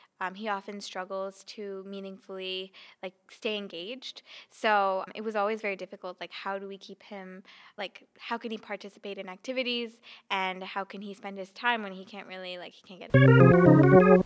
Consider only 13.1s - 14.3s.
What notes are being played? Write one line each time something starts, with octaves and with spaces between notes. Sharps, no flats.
C3 C#5
A#4
F3 G#4
F#4
C#3 D#4
F#4
F#3
G#4